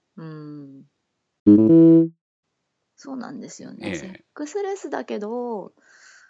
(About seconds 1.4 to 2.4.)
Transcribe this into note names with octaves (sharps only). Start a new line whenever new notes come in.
G#2
A2
E3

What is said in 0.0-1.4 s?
うん。